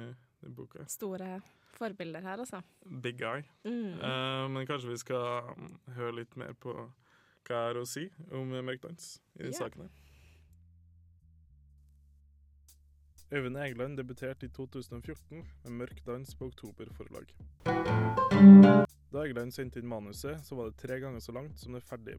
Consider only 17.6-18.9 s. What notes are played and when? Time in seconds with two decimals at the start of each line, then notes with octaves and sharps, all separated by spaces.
17.66 E3 F#4
17.86 F2 A2
18.17 C5
18.31 G2 C#3 G3
18.62 C3 G#3 F5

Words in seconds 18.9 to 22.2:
Da Egeland sendte inn manuset, så var det tre ganger så langt som det ferdige